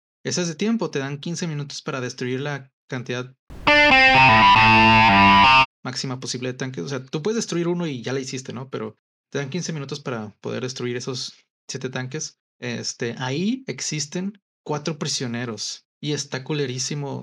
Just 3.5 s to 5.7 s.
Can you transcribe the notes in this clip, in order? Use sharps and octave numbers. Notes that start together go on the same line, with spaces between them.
D4
C4
C3
A2
G2
A2
G2
C3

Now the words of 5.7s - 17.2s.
máxima posible de tanques. O sea, tú puedes destruir uno y ya la hiciste, ¿no? Pero te dan 15 minutos para poder destruir esos siete tanques. Este, ahí existen cuatro prisioneros y está culerísimo.